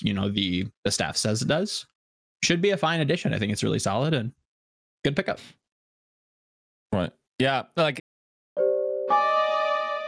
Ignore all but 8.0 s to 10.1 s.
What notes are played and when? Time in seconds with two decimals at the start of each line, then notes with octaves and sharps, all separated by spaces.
8.57 G4 C5 D5
9.10 D5 D#5 G#5 D6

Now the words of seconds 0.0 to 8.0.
you know the the staff says it does, should be a fine addition. I think it's really solid and good pickup. Right. Yeah, like